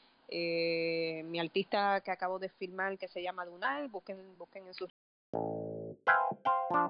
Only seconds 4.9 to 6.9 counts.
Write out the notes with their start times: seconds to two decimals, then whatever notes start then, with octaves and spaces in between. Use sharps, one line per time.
5.34 A1
6.07 B4 C5 E5 F5 G5 G#5
6.45 C5 F5 G5
6.70 F3 D4